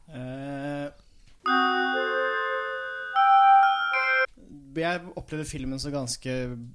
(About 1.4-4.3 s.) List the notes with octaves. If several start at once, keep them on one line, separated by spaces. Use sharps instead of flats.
C4 F#4 D#6 F#6 G6
A4 C5
G5 E6
F6
C5 D7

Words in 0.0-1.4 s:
Eh,